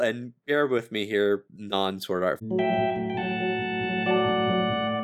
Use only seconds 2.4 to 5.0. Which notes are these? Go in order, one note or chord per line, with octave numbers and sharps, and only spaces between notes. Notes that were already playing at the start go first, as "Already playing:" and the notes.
Already playing: A2
F#3
E5 G5
F#3
A2
G5
A2 F#5 A5
F#3
A2
A2
F#3 D5 F#5
A2
A2
A2